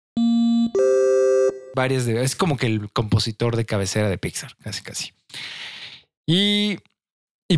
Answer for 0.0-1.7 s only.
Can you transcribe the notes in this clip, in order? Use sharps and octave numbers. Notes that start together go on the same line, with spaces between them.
A#3
G4 C5